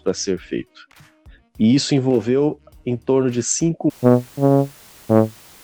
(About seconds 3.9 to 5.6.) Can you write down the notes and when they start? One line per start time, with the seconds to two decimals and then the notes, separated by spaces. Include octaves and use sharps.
4.03 B2
4.39 C#3
5.10 A2